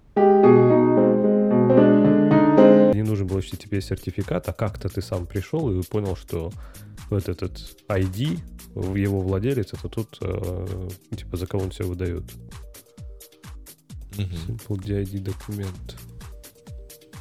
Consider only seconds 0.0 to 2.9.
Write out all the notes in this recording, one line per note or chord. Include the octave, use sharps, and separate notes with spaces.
G#3 G4
B2 G#4
B2 D#4
G#3 C4
G#3
B2
C4
G#3 D4
D3
D3 D#4
G#3 C4